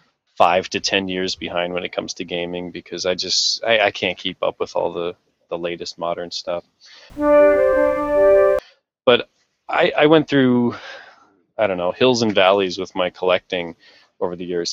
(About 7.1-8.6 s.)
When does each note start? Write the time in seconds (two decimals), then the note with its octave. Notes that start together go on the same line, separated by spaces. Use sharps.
7.17 D4 D5
7.37 G4
7.56 C5
7.74 D4
7.94 D4
8.13 G4
8.33 C5